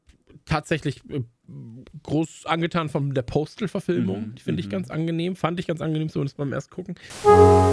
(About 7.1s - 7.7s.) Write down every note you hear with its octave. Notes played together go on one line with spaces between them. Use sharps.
F#2 G#4